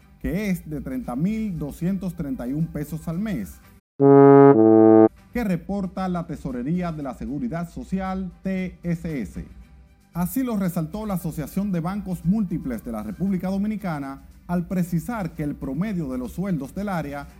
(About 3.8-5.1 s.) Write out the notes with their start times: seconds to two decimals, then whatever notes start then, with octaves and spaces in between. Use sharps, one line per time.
4.01 C#3
4.55 A2